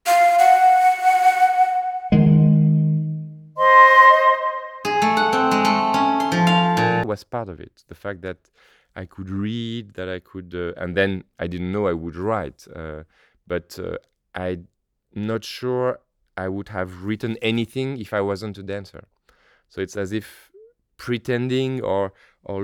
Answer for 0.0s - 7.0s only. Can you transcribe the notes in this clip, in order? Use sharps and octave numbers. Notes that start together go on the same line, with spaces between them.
F5
F#5
D#3 G#3
C5 D#5 C6
G#4
A3
F#5
C4
G#3
A3
C#4
C6
F3
F5
A#2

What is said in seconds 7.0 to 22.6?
was part of it. The fact that I could read, that I could, uh, and then I didn't know I would write. But uh, I'm not sure I would have written anything if I wasn't a dancer. So it's as if pretending or or